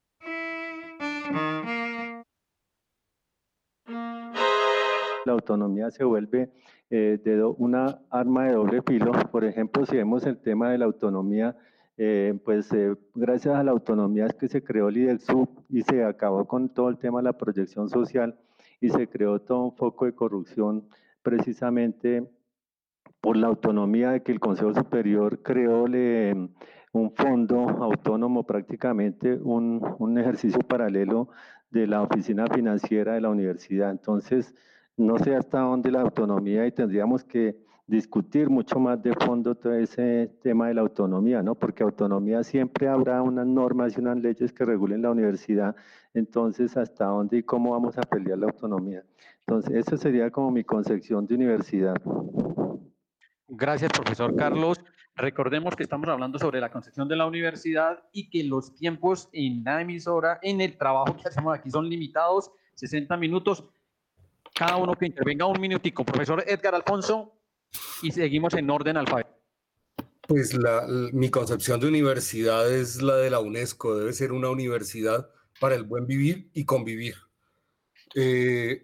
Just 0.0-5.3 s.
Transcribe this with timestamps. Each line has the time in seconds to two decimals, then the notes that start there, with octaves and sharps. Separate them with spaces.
0.23 E4
1.00 D4
1.33 D#3
1.65 A#3
3.87 A#3
4.34 G#4 B4 C5 D#5 E5 A#5